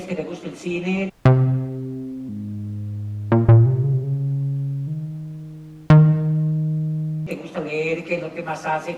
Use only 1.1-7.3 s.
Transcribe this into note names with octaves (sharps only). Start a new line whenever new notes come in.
C3
G#2
A#2
A#2
C3
C#3
C3
C#3
D#3
D#3